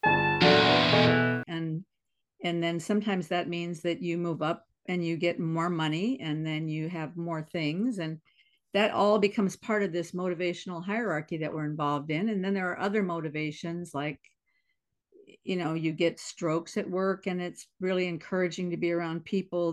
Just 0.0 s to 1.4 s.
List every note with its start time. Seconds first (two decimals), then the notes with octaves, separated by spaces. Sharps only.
0.03 G1 G#4 A5
0.41 E2 A#2 F#3 D4 F#4 A4
0.64 D4 E4 B4
0.92 B2 G#3 A4 C#6
1.06 E3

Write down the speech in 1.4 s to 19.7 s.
And and then sometimes that means that you move up and you get more money and then you have more things. And that all becomes part of this motivational hierarchy that we're involved in. And then there are other motivations like you know you get strokes at work and it's really encouraging to be around people